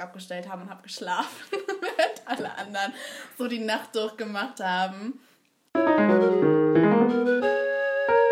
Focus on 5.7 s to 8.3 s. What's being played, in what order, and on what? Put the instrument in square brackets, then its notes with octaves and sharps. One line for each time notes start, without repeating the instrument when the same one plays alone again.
[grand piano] E4 [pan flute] C#5
[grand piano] D#4
G#3
[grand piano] F#3 [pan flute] B4
[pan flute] A#4
G#4
[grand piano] D#3
E3
G#3
A#3
B3
[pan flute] A#4
B4
[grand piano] G#4 [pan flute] C#5
[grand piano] A#4